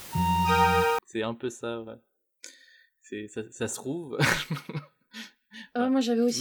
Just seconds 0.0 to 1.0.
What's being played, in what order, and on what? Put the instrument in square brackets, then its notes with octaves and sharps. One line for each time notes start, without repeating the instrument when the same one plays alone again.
[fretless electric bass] F2 F3 F#3 [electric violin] A#5
[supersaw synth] A#4 G5 D#6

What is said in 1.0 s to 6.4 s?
C'est un peu ça, ouais. C'est, ça, ça se trouve. Ah, moi j'avais aussi.